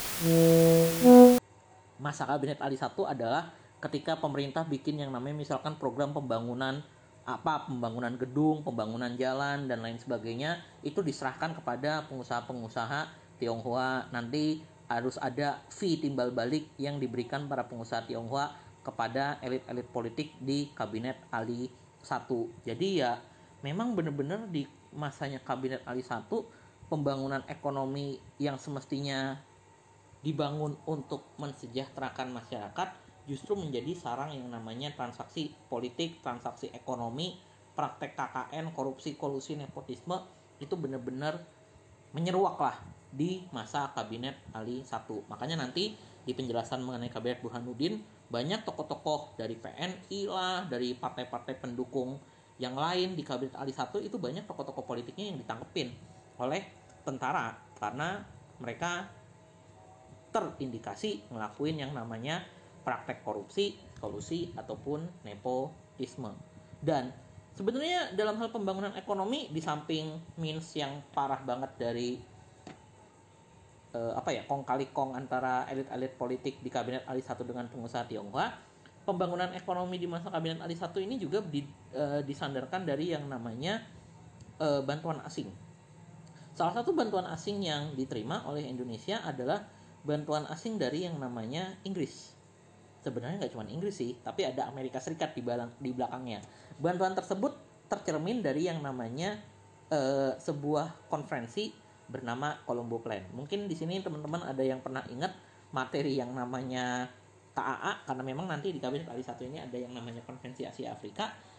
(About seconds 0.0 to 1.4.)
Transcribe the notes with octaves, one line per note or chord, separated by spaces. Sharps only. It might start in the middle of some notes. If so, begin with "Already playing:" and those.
E3
B3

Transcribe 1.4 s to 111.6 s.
masa kabinet Ali 1 adalah ketika pemerintah bikin yang namanya misalkan program pembangunan apa pembangunan gedung, pembangunan jalan dan lain sebagainya itu diserahkan kepada pengusaha-pengusaha Tionghoa. Nanti harus ada fee timbal balik yang diberikan para pengusaha Tionghoa kepada elit-elit politik di kabinet Ali 1. Jadi ya memang benar-benar di masanya kabinet Ali 1 pembangunan ekonomi yang semestinya dibangun untuk mensejahterakan masyarakat justru menjadi sarang yang namanya transaksi politik, transaksi ekonomi, praktek KKN, korupsi, kolusi, nepotisme itu benar-benar menyeruak lah di masa kabinet Ali 1. Makanya nanti di penjelasan mengenai kabinet Burhanuddin banyak tokoh-tokoh dari PNI lah, dari partai-partai pendukung yang lain di kabinet Ali 1 itu banyak tokoh-tokoh politiknya yang ditangkepin oleh tentara karena mereka terindikasi ngelakuin yang namanya praktek korupsi, kolusi ataupun nepotisme. Dan sebenarnya dalam hal pembangunan ekonomi di samping minus yang parah banget dari uh, apa ya kong kali kong antara elit-elit politik di kabinet Ali satu dengan pengusaha Tionghoa pembangunan ekonomi di masa kabinet Ali satu ini juga di, uh, disandarkan dari yang namanya uh, bantuan asing salah satu bantuan asing yang diterima oleh Indonesia adalah bantuan asing dari yang namanya Inggris sebenarnya nggak cuma Inggris sih tapi ada Amerika Serikat di, balang, di belakangnya bantuan tersebut tercermin dari yang namanya uh, sebuah konferensi bernama Colombo Plan. Mungkin di sini teman-teman ada yang pernah ingat materi yang namanya KAA karena memang nanti di kabinet kali satu ini ada yang namanya Konvensi Asia Afrika